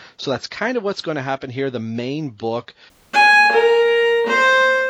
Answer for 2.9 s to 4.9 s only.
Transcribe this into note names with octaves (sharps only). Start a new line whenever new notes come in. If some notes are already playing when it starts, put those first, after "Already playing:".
G#5
A#4
C5